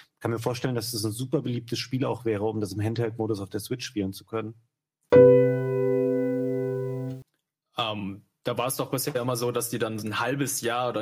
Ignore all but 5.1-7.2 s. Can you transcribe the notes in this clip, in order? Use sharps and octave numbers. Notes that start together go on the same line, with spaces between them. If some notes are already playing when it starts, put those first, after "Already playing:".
C3 B4